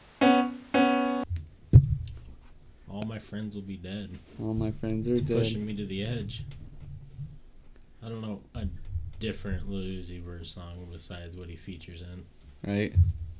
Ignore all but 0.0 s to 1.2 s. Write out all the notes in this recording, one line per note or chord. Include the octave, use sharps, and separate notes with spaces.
B3 C#4
B3 C#4